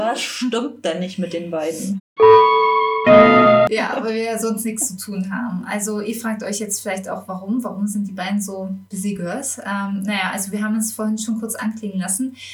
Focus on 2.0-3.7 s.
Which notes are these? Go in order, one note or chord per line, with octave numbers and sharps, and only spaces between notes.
A4 B5 C#6
B2 A3 D#5 F5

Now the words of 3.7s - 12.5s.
Ja, aber wir ja sonst nichts zu tun haben. Also ihr fragt euch jetzt vielleicht auch, warum? Warum sind die beiden so busy girls? Ähm, naja, also wir haben es vorhin schon kurz anklingen lassen.